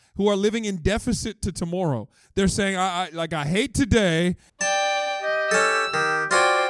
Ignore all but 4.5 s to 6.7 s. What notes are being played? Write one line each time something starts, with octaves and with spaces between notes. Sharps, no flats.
D5 G5 A5
G4 D#5
C#4 A4 E6
D#3 G4
F4 F#4 C5 D5 G5 G#5